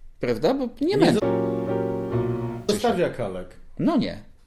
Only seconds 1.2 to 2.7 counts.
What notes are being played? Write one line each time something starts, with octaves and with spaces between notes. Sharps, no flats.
A#2 F#3 C#4 G4 A#4
A#2 F#3 C#4 G4 A#4
B1 A#2 F#3